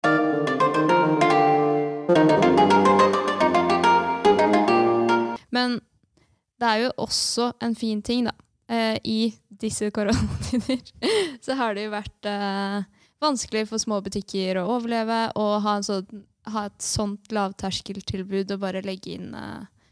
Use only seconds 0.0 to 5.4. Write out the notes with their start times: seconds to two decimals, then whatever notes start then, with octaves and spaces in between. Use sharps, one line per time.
0.04 D#3 D5 F5
0.19 D#3
0.32 D3
0.46 C3 D5
0.60 D3 C5
0.74 D#3 C5
0.88 F3 A#4
1.03 D#3
1.17 D3 F4
1.30 G4
2.09 F3
2.15 D#3 D#4
2.29 D3 D#4
2.37 G2
2.42 F2 F4
2.56 G2 G#4
2.70 A#4
2.85 C5
2.99 C5 D#5
3.13 D5
3.28 D5
3.40 F2 D#4
3.54 F4
3.70 G4
3.84 A#4
4.25 G2 G#4
4.36 G2 D#4
4.46 G#2
4.53 F4
4.68 A#2 G4
5.09 A#4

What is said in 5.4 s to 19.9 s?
men det er jo også en fin ting, da. I disse koronatider så har det jo vært vanskelig for små butikker å overleve og ha, sånn, ha et sånt lavterskeltilbud og bare legge inn